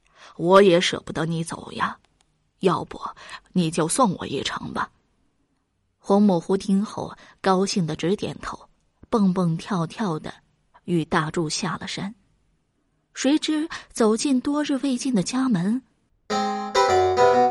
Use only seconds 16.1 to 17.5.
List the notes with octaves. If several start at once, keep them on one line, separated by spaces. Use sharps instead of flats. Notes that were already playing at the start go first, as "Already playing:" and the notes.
G#3 C4
C4 G4 B4 C5
F#2 D5
C3 B3
B2